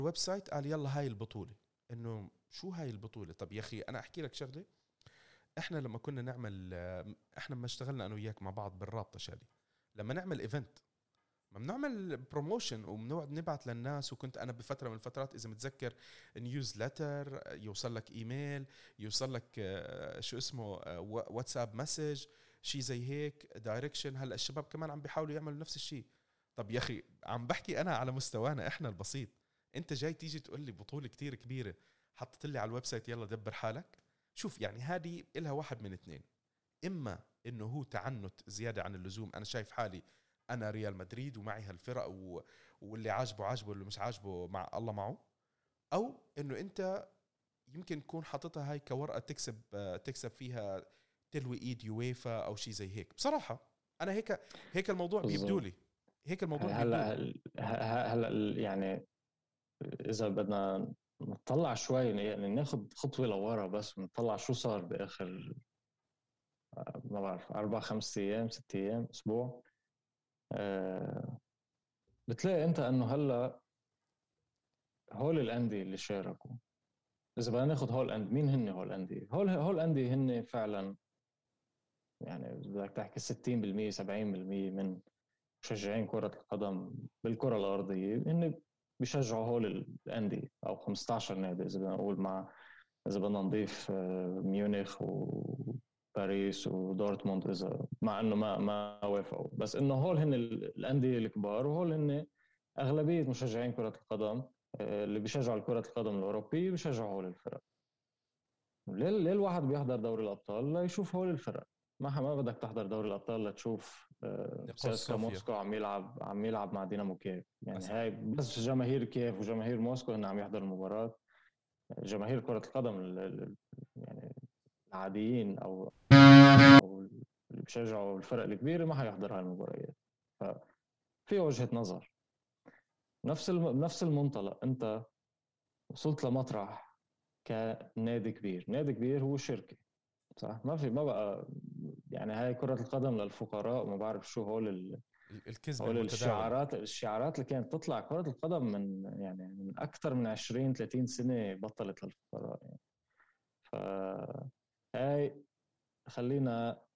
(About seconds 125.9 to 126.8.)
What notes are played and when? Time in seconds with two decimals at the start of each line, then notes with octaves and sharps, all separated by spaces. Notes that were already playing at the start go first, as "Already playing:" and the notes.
126.11 C#3
126.58 C#3